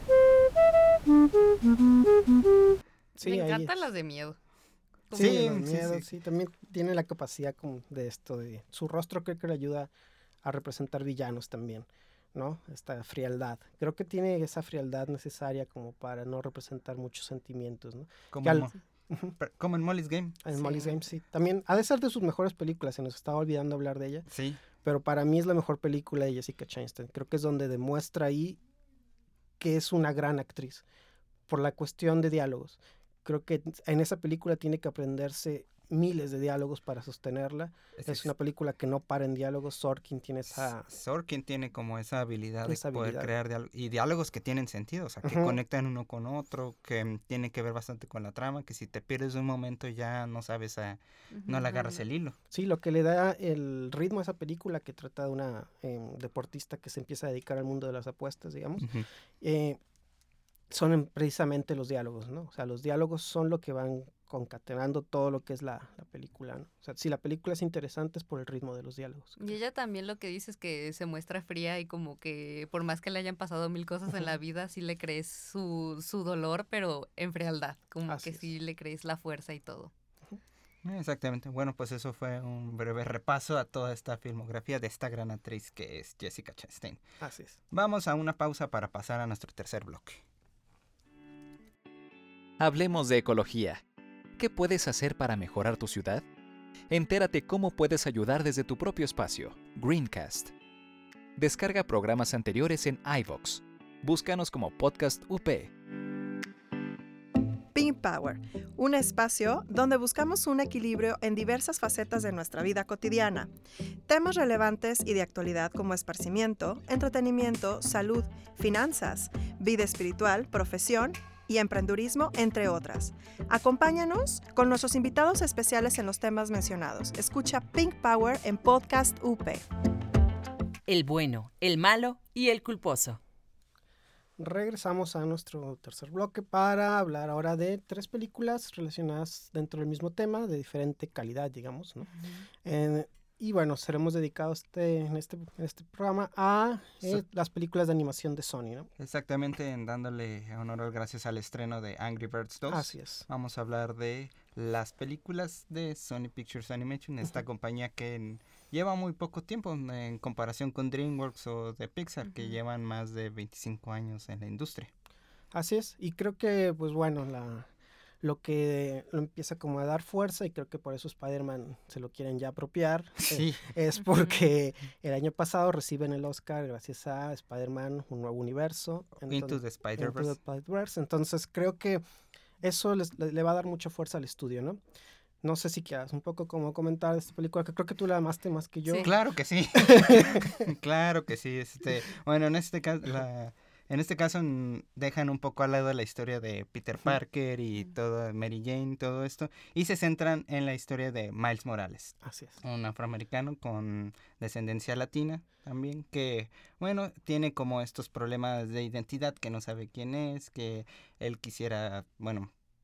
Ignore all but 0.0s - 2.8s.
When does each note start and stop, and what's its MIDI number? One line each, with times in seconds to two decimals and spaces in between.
0.09 0.47 72
0.56 0.72 76
0.73 0.95 76
1.06 1.25 62
1.33 1.52 68
1.62 1.73 58
1.78 2.04 59
2.05 2.19 68
2.27 2.39 59
2.44 2.71 67